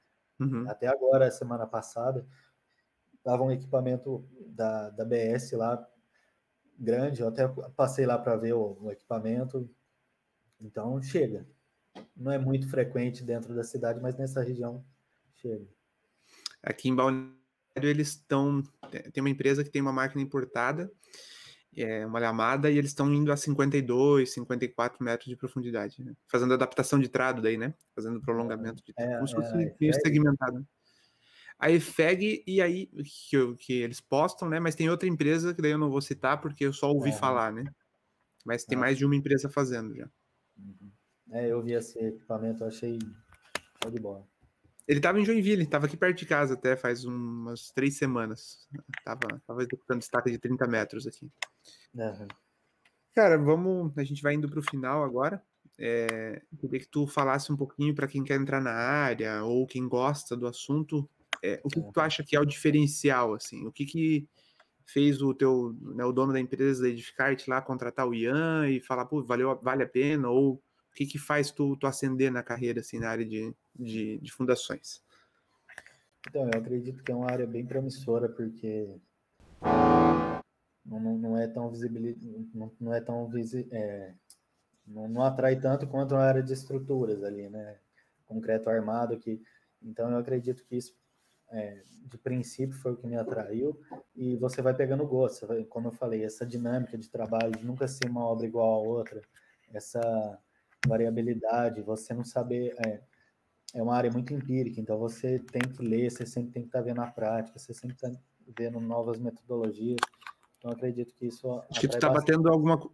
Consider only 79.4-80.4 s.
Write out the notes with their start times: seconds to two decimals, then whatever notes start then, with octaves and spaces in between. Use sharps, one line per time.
79.63 E2 A2 D3 E3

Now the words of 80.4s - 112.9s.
não, não, é tão visível, não, não é tão visi, é, não, não atrai tanto quanto a área de estruturas ali, né? Concreto armado que, então eu acredito que isso é, de princípio foi o que me atraiu e você vai pegando gosto, como eu falei, essa dinâmica de trabalho, de nunca ser uma obra igual a outra, essa variabilidade, você não saber é, é uma área muito empírica, então você tem que ler, você sempre tem que estar vendo a prática, você sempre está vendo novas metodologias. Então acredito que isso. Acho que tu tá batendo alguma.